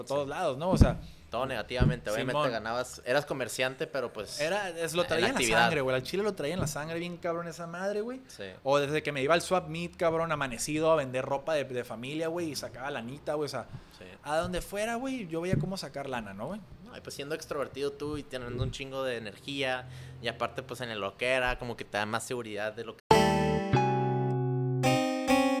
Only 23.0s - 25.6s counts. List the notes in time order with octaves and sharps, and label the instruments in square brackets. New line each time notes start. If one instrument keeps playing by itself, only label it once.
[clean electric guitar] D#2 A4 A5 [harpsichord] G3 A3 E4
[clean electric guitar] C3 F#4 G#5
[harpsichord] C4 D#4
C4 C#4